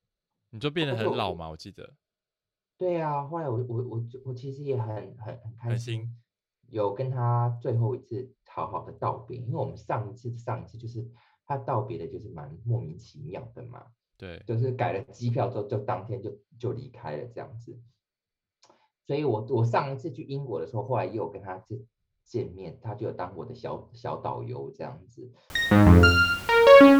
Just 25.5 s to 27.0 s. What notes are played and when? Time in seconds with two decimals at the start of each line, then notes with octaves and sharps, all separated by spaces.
25.55 A#6
25.71 G#2
25.86 F2
26.03 F6
26.49 A#4
26.67 C#5
26.81 C#4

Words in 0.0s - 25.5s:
你就变得很老嘛？我记得。对啊，后来我我我我其实也很很很开心，有跟他最后一次好好的道别，因为我们上一次上一次就是他道别的就是蛮莫名其妙的嘛，对，就是改了机票之后就当天就就离开了这样子。所以我我上一次去英国的时候，后来又有跟他见见面，他就有当我的小小导游这样子。